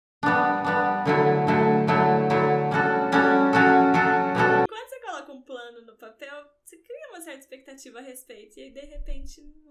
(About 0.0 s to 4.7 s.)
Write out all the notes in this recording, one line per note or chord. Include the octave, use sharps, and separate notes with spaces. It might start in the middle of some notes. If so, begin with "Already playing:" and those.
G3 B3 D4
G3 B3 D4
D3 F#3 A3 E4
D3 F#3 A3 E4
D3 F#3 A3 E4
D3 F#3 A3 E4
G3 C#4 F#4 A4
G3 C#4 F#4 A4
F#3 C#4 F#4 A4
F#3 C#4 F#4 A4
B2 G3 C#4 F#4 A4